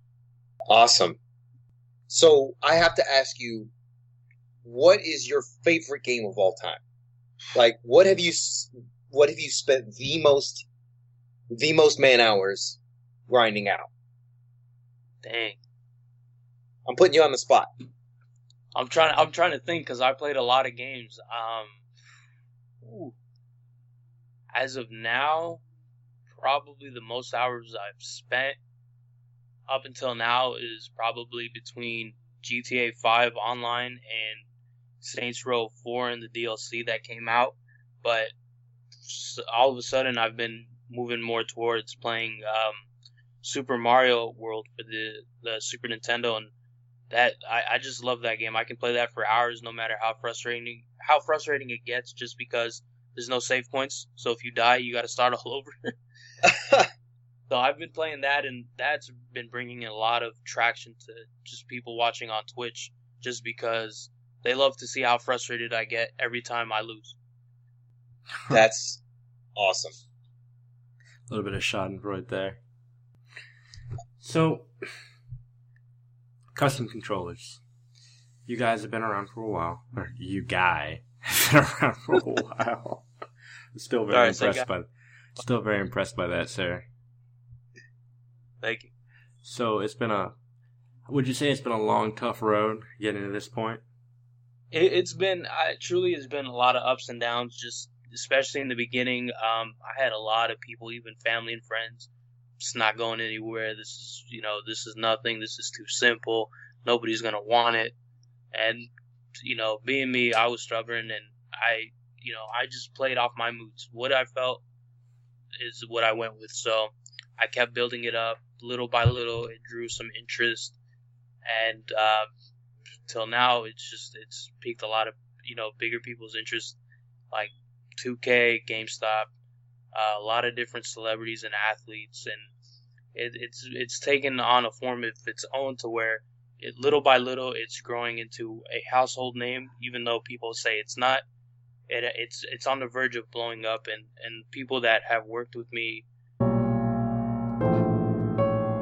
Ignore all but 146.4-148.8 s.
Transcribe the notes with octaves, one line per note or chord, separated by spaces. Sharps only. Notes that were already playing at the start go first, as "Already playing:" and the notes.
Already playing: B1 A#2 G3 C#5
A#1 A2 E3 C5
C#5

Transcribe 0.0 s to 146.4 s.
Awesome. So I have to ask you, what is your favorite game of all time? Like, what have you, what have you spent the most, the most man hours grinding out? Dang, I'm putting you on the spot. I'm trying. I'm trying to think because I played a lot of games. Um, ooh. as of now, probably the most hours I've spent up until now is probably between GTA 5 online and Saints Row 4 and the DLC that came out. But all of a sudden, I've been moving more towards playing um, Super Mario World for the the Super Nintendo, and that I, I just love that game. I can play that for hours, no matter how frustrating how frustrating it gets, just because there's no save points. So if you die, you got to start all over. So I've been playing that, and that's been bringing a lot of traction to just people watching on Twitch, just because they love to see how frustrated I get every time I lose. That's awesome. A little bit of Schadenfreude there. So, Kustom Kontrollers. You guys have been around for a while. Or you guy has been around for a while. I'm still very Sorry, impressed by still very impressed by that, sir. Thank you. So it's been a would you say it's been a long, tough road getting to this point? It, it's been, I truly, has been a lot of ups and downs. Just especially in the beginning, um, I had a lot of people, even family and friends, it's not going anywhere. This is, you know, this is nothing. This is too simple. Nobody's gonna want it. And you know, being me, I was stubborn, and I, you know, I just played off my moods. What I felt is what I went with. So I kept building it up little by little. It drew some interest, and um, till now, it's just it's piqued a lot of you know bigger people's interest, like 2K, GameStop, uh, a lot of different celebrities and athletes, and it, it's it's taken on a form of its own to where it little by little it's growing into a household name, even though people say it's not. It, it's it's on the verge of blowing up, and, and people that have worked with me,